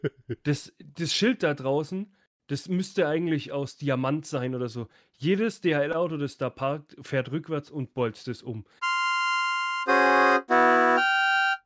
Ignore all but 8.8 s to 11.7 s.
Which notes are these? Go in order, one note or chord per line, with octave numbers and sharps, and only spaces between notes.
C6 F6
C#4 F#4 G#4 C5 D#6
B3 E4 F#4
G5 F6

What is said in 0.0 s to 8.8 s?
Das, das Schild da draußen, das müsste eigentlich aus Diamant sein oder so. Jedes DHL-Auto, das da parkt, fährt rückwärts und bolzt es um.